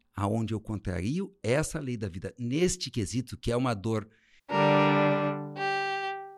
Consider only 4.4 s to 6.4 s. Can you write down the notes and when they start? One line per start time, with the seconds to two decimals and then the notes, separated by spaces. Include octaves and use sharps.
4.50 D3 G3 D4 A#4
5.57 G4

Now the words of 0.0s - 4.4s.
aonde eu contrario essa lei da vida, neste quesito, que é uma dor